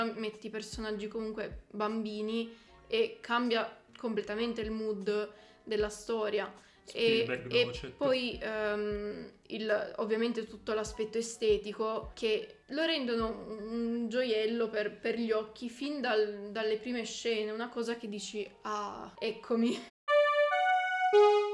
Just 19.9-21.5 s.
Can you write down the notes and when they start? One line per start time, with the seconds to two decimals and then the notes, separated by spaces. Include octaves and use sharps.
20.08 D5
20.51 F#5
21.13 G#4